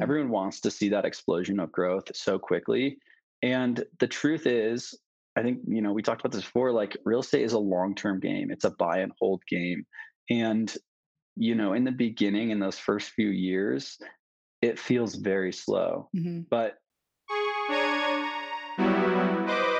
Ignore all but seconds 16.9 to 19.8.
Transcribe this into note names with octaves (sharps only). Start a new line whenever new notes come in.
G#4 C#6
D4 C#5 A#5 C#6 G#6 D#7
A#5
F#3 G3 B3 E4 F#4
B4 C5 D#5 D6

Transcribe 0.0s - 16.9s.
everyone wants to see that explosion of growth so quickly and the truth is I think, you know, we talked about this before, like real estate is a long-term game. It's a buy and hold game. And, you know, in the beginning, in those first few years, it feels very slow. Mm-hmm. But